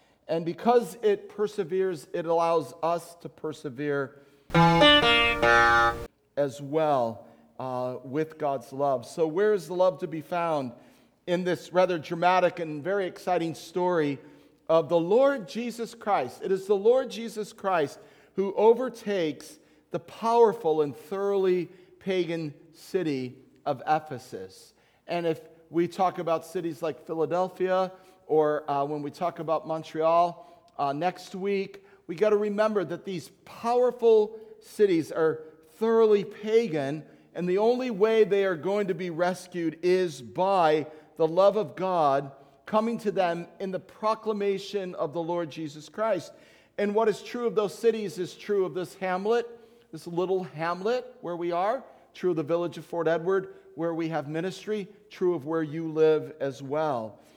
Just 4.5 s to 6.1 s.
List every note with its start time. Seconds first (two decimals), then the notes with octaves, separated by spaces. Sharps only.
4.54 E3
4.81 D4
5.02 A#3
5.43 A#2